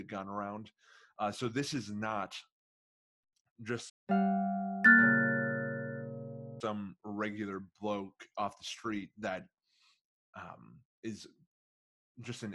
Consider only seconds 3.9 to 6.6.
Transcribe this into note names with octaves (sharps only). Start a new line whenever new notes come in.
G3 F5 F#5
A#3 F6 F#6 A6
A#2 C#3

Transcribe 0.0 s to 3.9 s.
a gun around. Uh, so this is not just